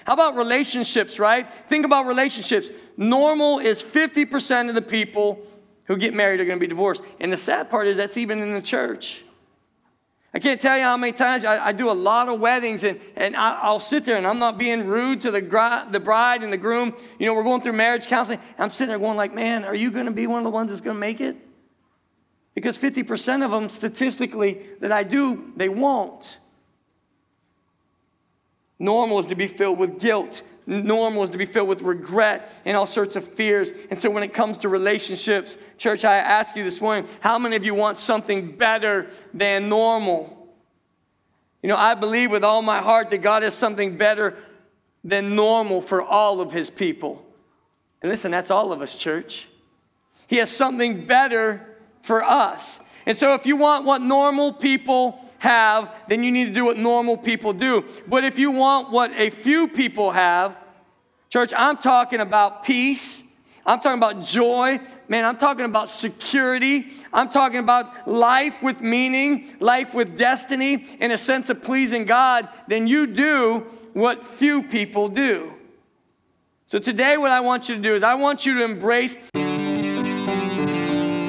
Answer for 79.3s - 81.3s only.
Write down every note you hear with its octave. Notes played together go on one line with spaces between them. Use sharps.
D3 F#3
G3
D4
G#3
G3
B3
G3
F#3 G3
D3
F#3
F3
D4